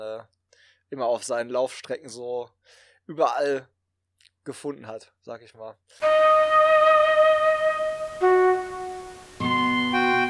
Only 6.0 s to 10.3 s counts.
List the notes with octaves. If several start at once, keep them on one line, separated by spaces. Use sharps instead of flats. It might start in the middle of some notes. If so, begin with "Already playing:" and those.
D#5
F#4
B2 B3 C6
F#4 G5